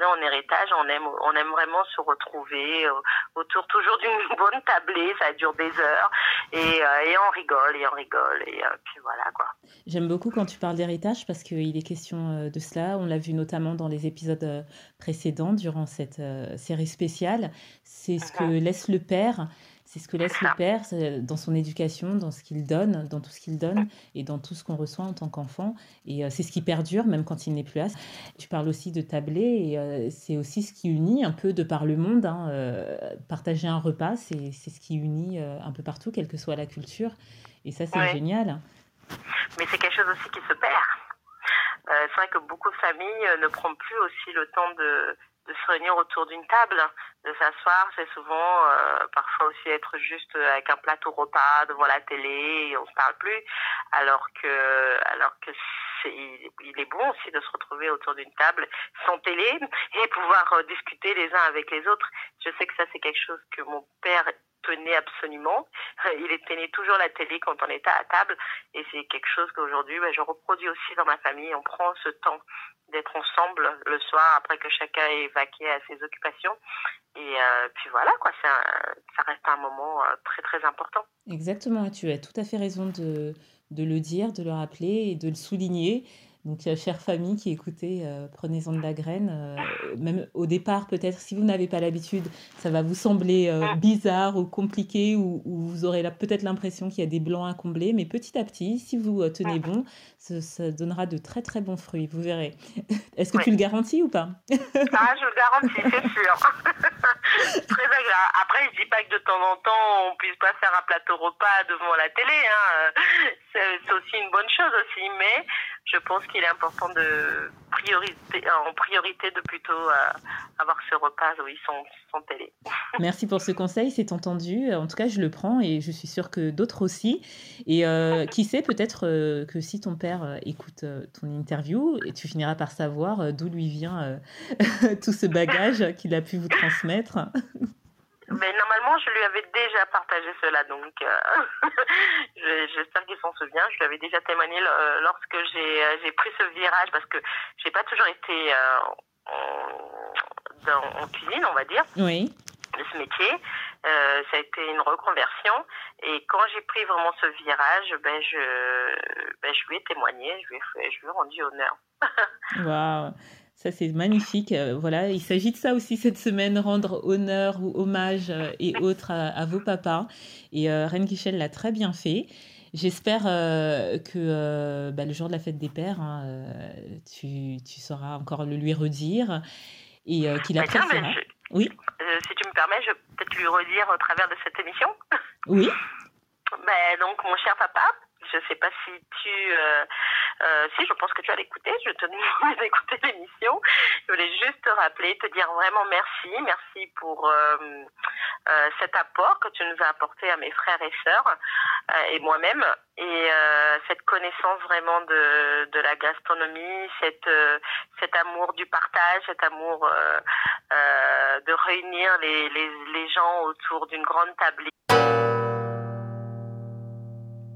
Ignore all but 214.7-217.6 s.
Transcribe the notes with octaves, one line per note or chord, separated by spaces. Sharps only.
A#2 F#3 G3 C#4 B4 B5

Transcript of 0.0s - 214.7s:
en héritage. On aime, on aime vraiment se retrouver euh, autour toujours d'une bonne tablée. Ça dure des heures et, euh, et on rigole et on rigole et euh, puis voilà quoi. J'aime beaucoup quand tu parles d'héritage parce qu'il est question de cela. On l'a vu notamment dans les épisodes précédents durant cette série spéciale. C'est ce que uh -huh. laisse le père, C'est ce que laisse le père dans son éducation, dans ce qu'il donne, dans tout ce qu'il donne et dans tout ce qu'on reçoit en tant qu'enfant. Et c'est ce qui perdure même quand il n'est plus là. Tu parles aussi de tabler et c'est aussi ce qui unit un peu de par le monde. Hein, partager un repas, c'est ce qui unit un peu partout, quelle que soit la culture. Et ça, c'est génial. Mais c'est quelque chose aussi qui se perd. Euh, c'est vrai que beaucoup de familles euh, ne prennent plus aussi le temps de, de se réunir autour d'une table, de s'asseoir. C'est souvent euh, parfois être juste avec un plateau repas devant la télé et on se parle plus. Alors que, alors que c'est, il est bon aussi de se retrouver autour d'une table sans télé et pouvoir discuter les uns avec les autres. Je sais que ça c'est quelque chose que mon père tenait absolument. Il éteignait toujours la télé quand on était à table et c'est quelque chose qu'aujourd'hui ben, je reproduis aussi dans ma famille. On prend ce temps d'être ensemble le soir après que chacun ait évacué à ses occupations. Et euh, puis voilà, quoi, reste un moment euh, très très important. Exactement, tu as tout à fait raison de, de le dire, de le rappeler et de le souligner. Donc, chère famille qui écoutez, euh, prenez-en de la graine. Euh, même au départ, peut-être, si vous n'avez pas l'habitude, ça va vous sembler euh, bizarre ou compliqué, ou, vous aurez peut-être l'impression qu'il y a des blancs à combler. Mais petit à petit, si vous tenez bon, ça, donnera de très très bons fruits, vous verrez. Est-ce que tu le garantis ou pas? Ah, je le garantis, c'est sûr. très agréable. Après, je dis pas que de temps en temps, on puisse pas faire un plateau repas devant la télé. Hein. C'est aussi une bonne chose aussi, mais je pense qu'il est important de priorité, en priorité de plutôt euh, avoir ce repas oui, sans, sans télé. Merci pour ce conseil, c'est entendu. En tout cas, je le prends et je suis sûre que d'autres aussi. Et euh, qui sait, peut-être euh, que si ton père écoute ton interview, et tu finiras par savoir d'où lui vient tout ce bagage qu'il a pu vous transmettre. Mais normalement, je lui avais déjà partagé cela, donc euh, j'espère qu'il s'en souvient. Je lui avais déjà témoigné lorsque j'ai euh, j'ai pris ce virage, parce que j'ai pas toujours été euh, en, en, cuisine, on va dire. Oui. De ce métier, euh, ça a été une reconversion. Et quand j'ai pris vraiment ce virage, ben je, ben je lui ai témoigné, je lui ai, je lui ai rendu honneur. Waouh ça, c'est magnifique. Euh, voilà, il s'agit de ça aussi cette semaine, rendre honneur ou hommage euh, et autres à, vos papas. Et euh, Reine Guichel l'a très bien fait. J'espère que bah, le jour de la fête des pères, hein, tu, tu, sauras encore le lui redire et qu'il bah, appréciera. oui. si tu me permets, je vais peut-être lui redire au travers de cette émission. Oui. ben, donc, mon cher papa, je ne sais pas si tu euh, si, je pense que tu as l'écouter. Je te demande d'écouter l'émission. Je voulais juste te rappeler, te dire vraiment merci. Merci pour euh, euh, cet apport que tu nous as apporté à mes frères et sœurs et moi-même. Et cette connaissance vraiment de, de la gastronomie, cette, cet amour du partage, cet amour de réunir les, les, les gens autour d'une grande tablée